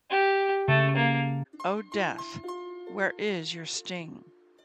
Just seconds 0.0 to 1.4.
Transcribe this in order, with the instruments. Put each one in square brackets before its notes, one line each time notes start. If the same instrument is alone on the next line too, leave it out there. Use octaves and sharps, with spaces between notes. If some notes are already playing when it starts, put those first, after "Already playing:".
[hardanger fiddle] G4
[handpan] C#3 [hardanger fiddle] A3
[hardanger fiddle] A#3